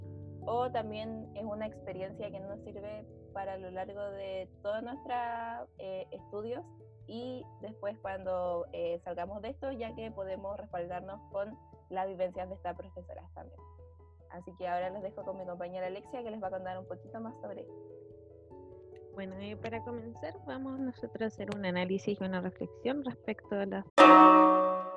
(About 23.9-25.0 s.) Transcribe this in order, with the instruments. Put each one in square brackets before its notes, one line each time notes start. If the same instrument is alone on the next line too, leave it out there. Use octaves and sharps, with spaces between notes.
[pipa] F#3 D#4 D5